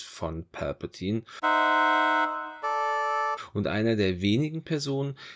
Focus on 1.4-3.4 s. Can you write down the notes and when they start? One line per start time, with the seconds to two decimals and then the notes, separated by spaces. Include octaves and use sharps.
1.43 D#4 C5 E5 F#5
2.63 A4 D5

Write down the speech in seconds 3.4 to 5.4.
und einer der wenigen Personen,